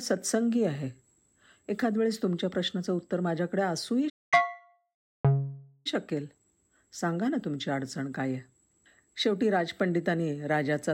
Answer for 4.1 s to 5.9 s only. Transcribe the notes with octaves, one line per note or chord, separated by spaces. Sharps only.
F5 C#6 B6 C7
C#3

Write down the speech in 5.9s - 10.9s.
शकेल. सांगा ना तुमची अडचण काय आहे. शेवटी राजपंडितांनी राजाचा